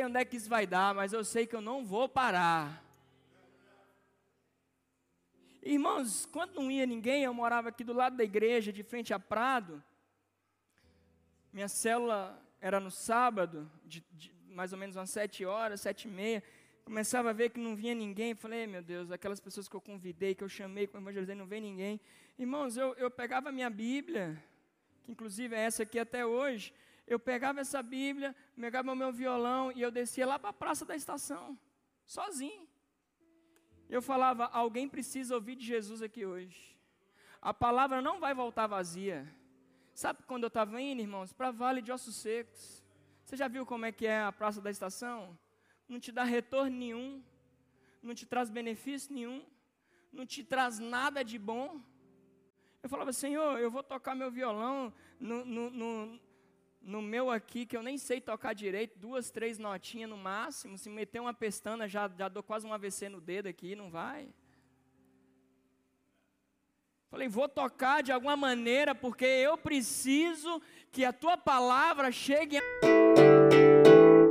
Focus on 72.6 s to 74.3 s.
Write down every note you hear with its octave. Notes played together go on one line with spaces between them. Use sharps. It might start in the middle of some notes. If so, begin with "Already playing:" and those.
Already playing: B4
A3 E4 G4 B4
D3 G3 D4 A4
D3 G3 D4 A4
E3 A3 G4 B4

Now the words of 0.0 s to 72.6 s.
onde é que isso vai dar, mas eu sei que eu não vou parar. Irmãos, quando não ia ninguém, eu morava aqui do lado da igreja, de frente a Prado. Minha célula era no sábado, de, de mais ou menos umas sete horas, sete e meia começava a ver que não vinha ninguém, falei, meu Deus, aquelas pessoas que eu convidei, que eu chamei, que eu evangelizei, não vem ninguém. Irmãos, eu, eu pegava a minha Bíblia, que inclusive é essa aqui até hoje, eu pegava essa Bíblia, pegava o meu violão e eu descia lá para a praça da estação, sozinho. Eu falava, alguém precisa ouvir de Jesus aqui hoje. A palavra não vai voltar vazia. Sabe quando eu estava indo, irmãos? Para Vale de Ossos Secos. Você já viu como é que é a praça da estação? Não te dá retorno nenhum, não te traz benefício nenhum, não te traz nada de bom. Eu falava, Senhor, eu vou tocar meu violão no, no, no, no, meu aqui, que eu nem sei tocar direito, duas, três notinhas no máximo. Se meter uma pestana, já, já dou quase um AVC no dedo aqui, não vai. Falei, vou tocar de alguma maneira, porque eu preciso que a tua palavra chegue em